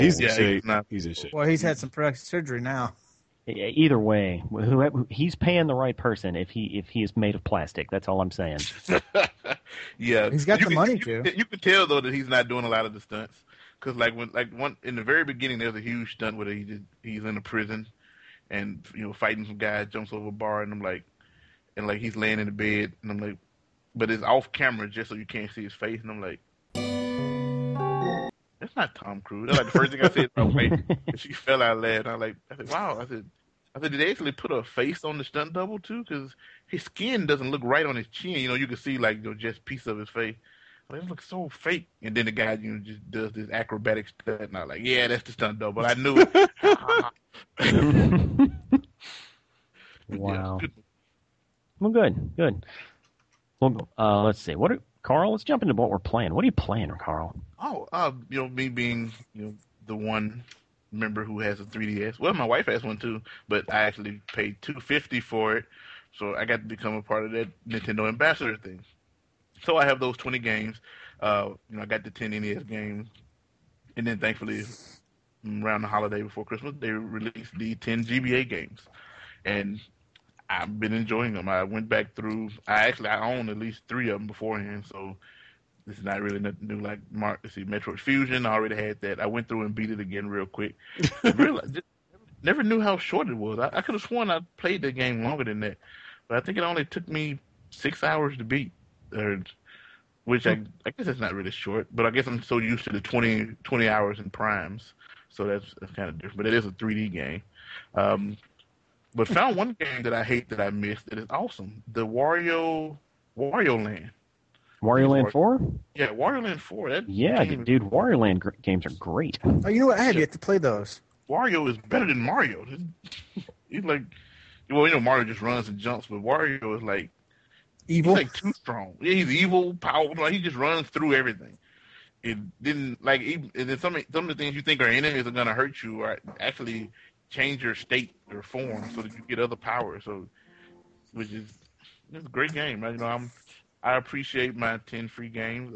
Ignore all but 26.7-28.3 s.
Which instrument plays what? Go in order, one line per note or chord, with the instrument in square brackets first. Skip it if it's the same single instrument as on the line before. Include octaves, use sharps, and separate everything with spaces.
[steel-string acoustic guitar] B3 D5
[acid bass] C#3
[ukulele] C#4 G4
[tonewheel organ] F3 A#3 A#6 [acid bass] F#4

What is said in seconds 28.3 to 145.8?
that's not Tom Cruise. That's like the first thing I said. Oh wait, and she fell out laughing. I was like I said wow. I said. I said, did they actually put a face on the stunt double too? Because his skin doesn't look right on his chin. You know, you can see like you know, just piece of his face. Like, it looks so fake. And then the guy, you know, just does this acrobatic stunt, and I'm like, yeah, that's the stunt double. I knew it. wow. Yeah, good. Well, good, good. Well, uh, let's see. What are, Carl? Let's jump into what we're playing. What are you playing, Carl? Oh, uh, you know, me being you know the one member who has a 3ds. Well, my wife has one too, but I actually paid 250 for it, so I got to become a part of that Nintendo ambassador thing. So I have those 20 games. Uh, you know, I got the 10 NES games, and then thankfully, around the holiday before Christmas, they released the 10 GBA games, and I've been enjoying them. I went back through. I actually I own at least three of them beforehand, so this is not really nothing new. Like Mark, see, Metroid Fusion. I already had that. I went through and beat it again real quick. Realized, just, never knew how short it was. I, I could have sworn I played the game longer than that, but I think it only took me six hours to beat. Or, which I, I guess it's not really short, but I guess I'm so used to the 20, 20 hours in primes, so that's, that's kind of different. But it is a 3D game. Um, but found one game that I hate that I missed It is awesome: the Wario Wario Land. Wario Land Four? Yeah, Wario Land Four. That Yeah, game, dude. Wario Land gr- games are great. Oh, you know what? I have yet to play those. Wario is better than Mario. He's like, well, you know, Mario just runs and jumps, but Wario is like Evil. he's like too strong. Yeah, he's evil, powerful. Like he just runs through everything. It didn't like, even, and then some some of the things you think are enemies are gonna hurt you are actually change your state or form so that you get other powers. So, which is it's a great game. Right? You know, I'm I appreciate my ten free games.